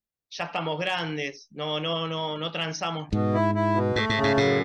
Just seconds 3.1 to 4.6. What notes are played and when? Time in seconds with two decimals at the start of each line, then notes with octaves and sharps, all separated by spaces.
3.13 G#2 B2
3.34 E4
3.55 E4
3.75 B2
3.96 G#2 A3
4.09 G#2
4.17 C#3
4.24 G#2
4.37 F#2 A2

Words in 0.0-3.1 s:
ya estamos grandes, no, no, no, no transamos